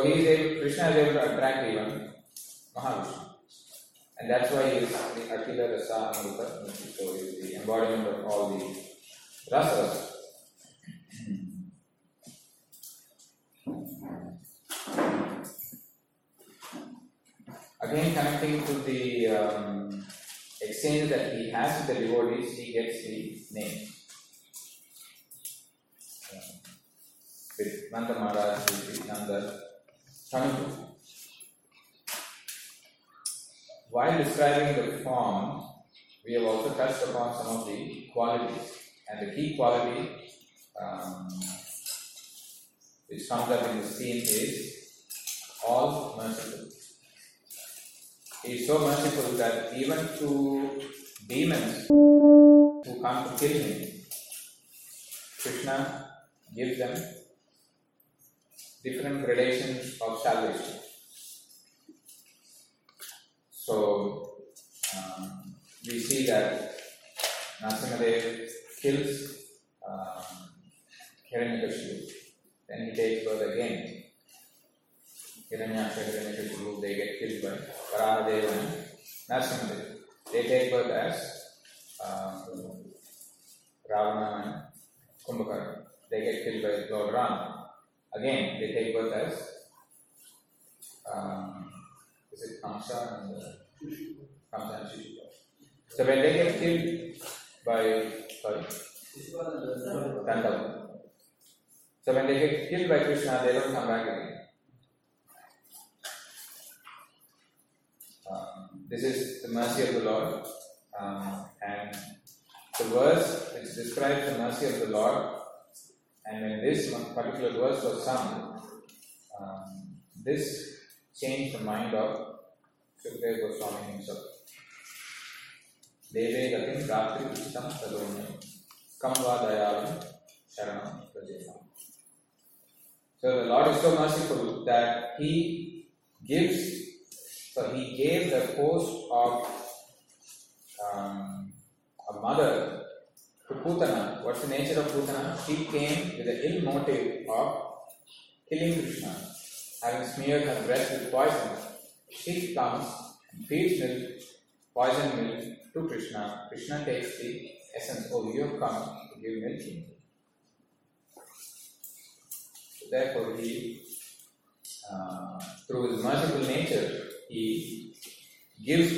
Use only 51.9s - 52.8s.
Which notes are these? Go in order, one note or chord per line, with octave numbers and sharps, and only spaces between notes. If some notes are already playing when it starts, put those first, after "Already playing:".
Already playing: D4
D4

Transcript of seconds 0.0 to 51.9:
he is able, Krishna is able to attract even Mahavishnu. And that's why he is the Akila Rasa Amrita, so he is the embodiment of all the rasas. Again, connecting to the um, exchange that he has with the devotees, he gets the name. Nanda Maharaj, Nanda Tanuja. While describing the form, we have also touched upon some of the qualities. and the key quality um, which comes up in this theme is all merciful. He is so merciful that even to demons